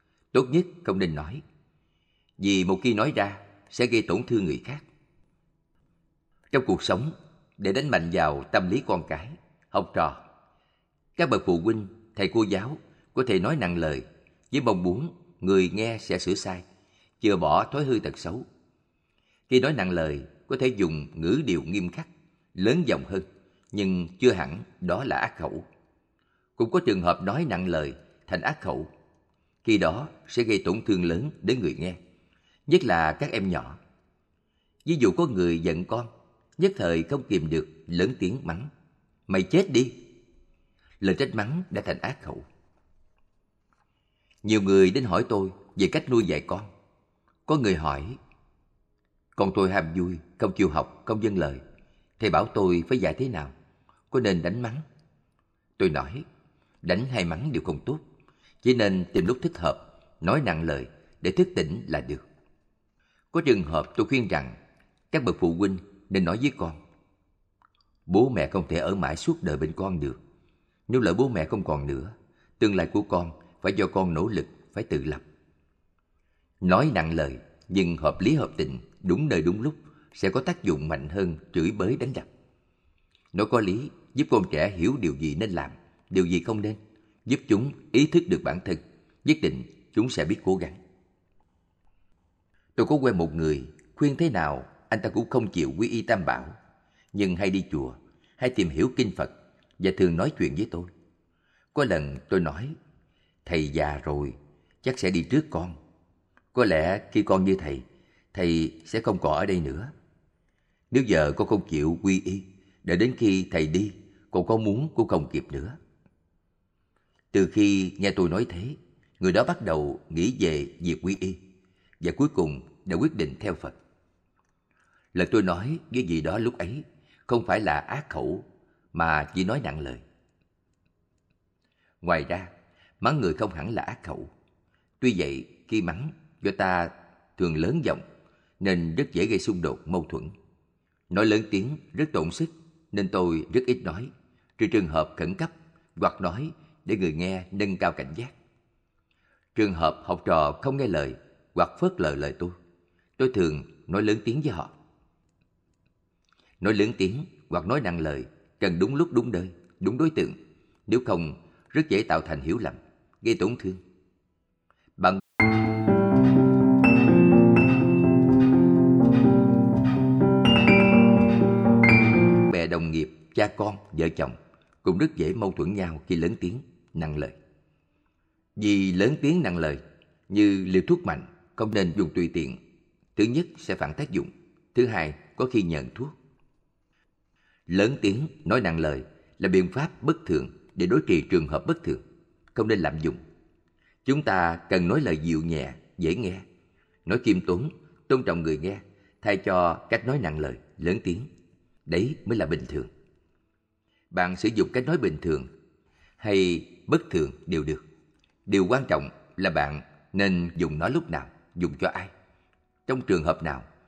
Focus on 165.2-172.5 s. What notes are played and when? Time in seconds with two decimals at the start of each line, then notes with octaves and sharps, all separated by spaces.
165.40 A2 C7
165.64 A2
165.87 G3
166.11 C3
166.36 G3
166.60 C3
166.83 A#2 E7
167.08 F3
167.32 A#2
167.56 C3 E7
167.80 F3
168.04 C3
168.29 C3
168.52 F3
168.76 C3
169.00 A#2
169.24 G3
169.48 A#2
169.73 C3
169.96 C3
170.20 G3
170.45 A#2 F7
170.56 E7
170.68 G3 D7
170.80 E7
170.92 A#2
171.17 A#2
171.41 G3
171.65 A#2
171.83 C7
171.89 A2 D7
172.13 F3